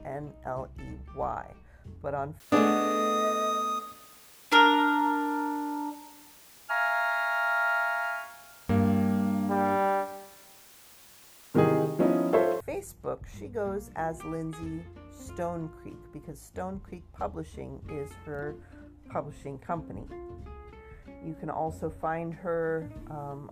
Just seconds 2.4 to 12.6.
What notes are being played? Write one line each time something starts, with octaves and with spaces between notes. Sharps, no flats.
A3 B3 D4 G#4 D#5 D#6
D4 A#4
E5 F5 G#5 A#5 C#6 F6
G2 A#3
G3
C3 D#3 E3 D#4 G4 G#4
F3 B3 C#4 D#4 E4
F4 A4 C5 C#5 E5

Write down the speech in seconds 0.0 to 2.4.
N L E Y. But on